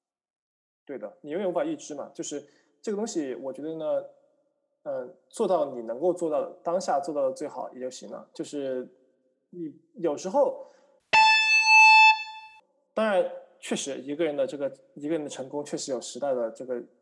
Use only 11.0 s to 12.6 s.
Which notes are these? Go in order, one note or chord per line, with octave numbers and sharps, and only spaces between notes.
A5